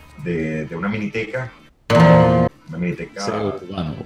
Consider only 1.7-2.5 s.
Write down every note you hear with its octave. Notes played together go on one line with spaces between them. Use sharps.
E2 A#2 F3